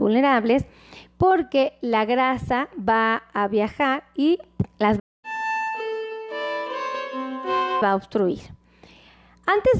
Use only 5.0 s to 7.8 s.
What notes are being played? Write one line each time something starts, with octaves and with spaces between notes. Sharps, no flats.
A5
A4
E4 D5
C5 C#5
C4
F#4 C5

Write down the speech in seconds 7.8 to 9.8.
va a obstruir. Antes